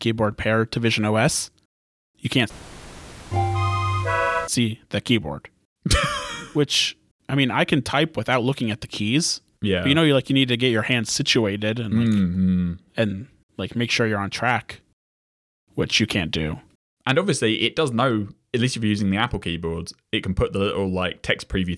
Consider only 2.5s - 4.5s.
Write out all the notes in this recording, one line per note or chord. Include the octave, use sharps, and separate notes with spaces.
G2 F4 F5 G5
C6 D#6
B4 C#5 E5